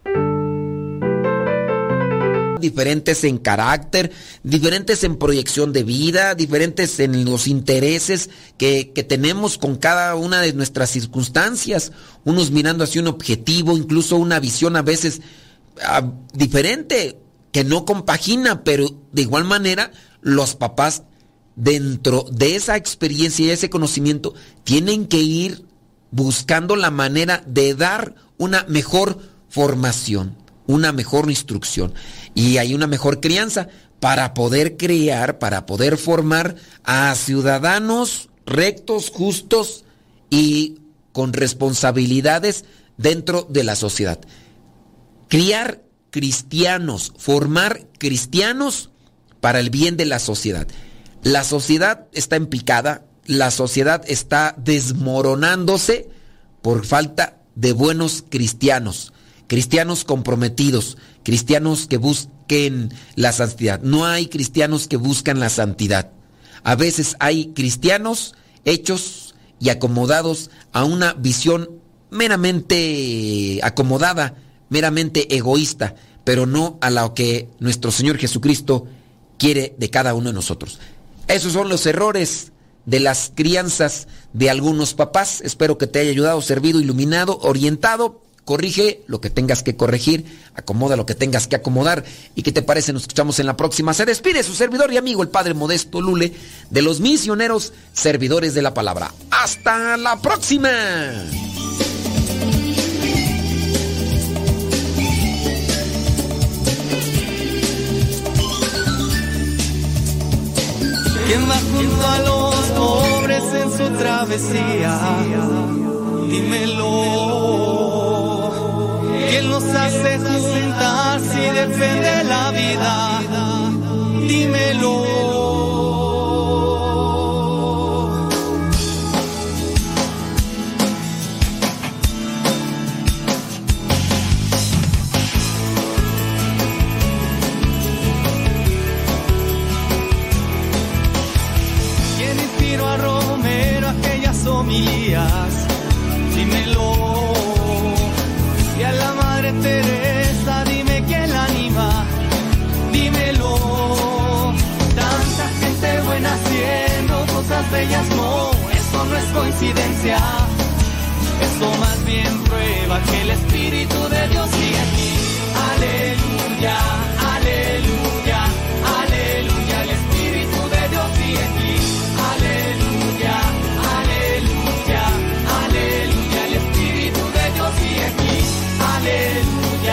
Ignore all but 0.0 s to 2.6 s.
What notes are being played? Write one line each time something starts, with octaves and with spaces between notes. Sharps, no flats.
G4
F#2 D3 G3 D4 A4
C3 F#3 A3 E4 G4 B4
A4 C5
C5
B4 D5
A4 C5
C3 F#3 C4 C5
B4
A4
G4 B4
A4